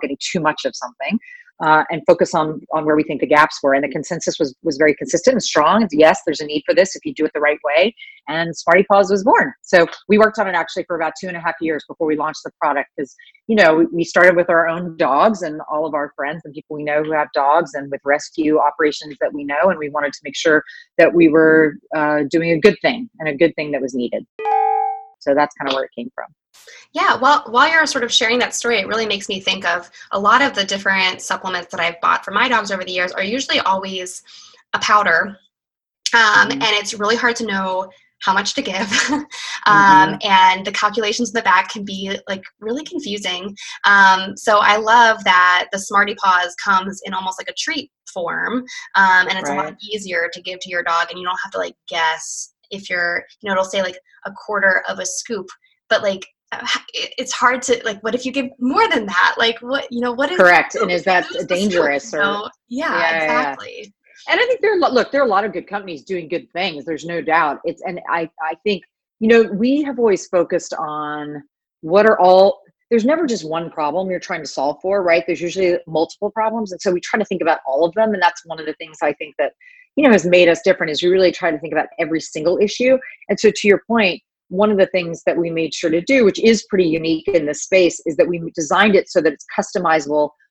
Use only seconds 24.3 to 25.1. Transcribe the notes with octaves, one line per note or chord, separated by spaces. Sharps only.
A4
G#5
G5